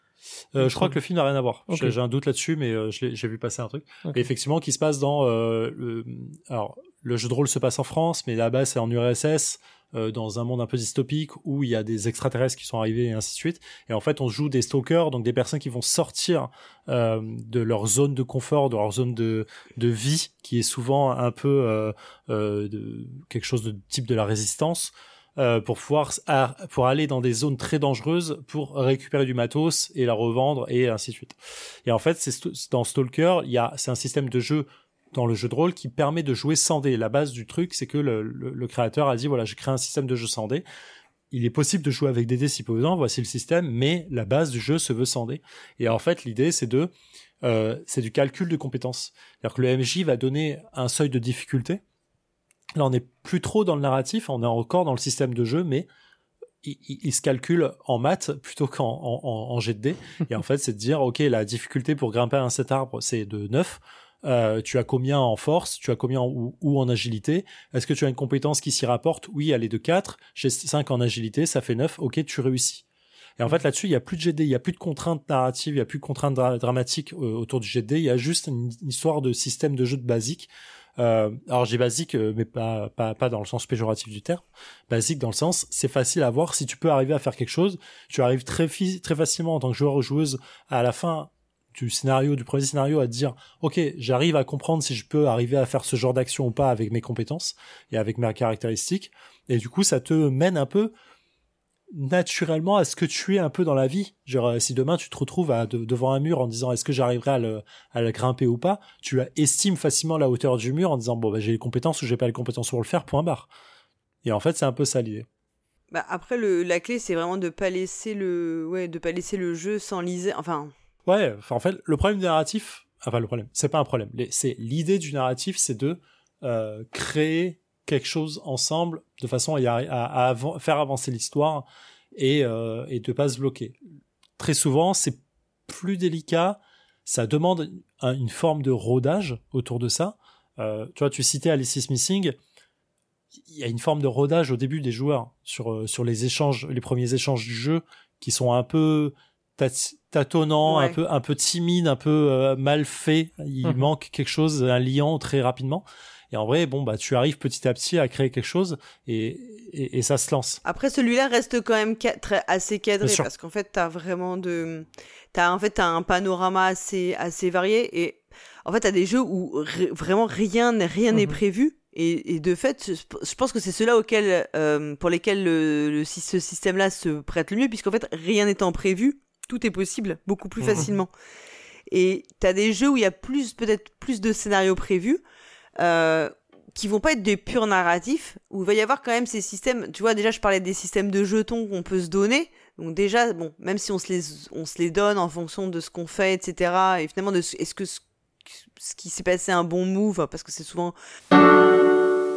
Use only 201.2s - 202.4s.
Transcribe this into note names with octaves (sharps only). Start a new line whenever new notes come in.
D4 F#4 A4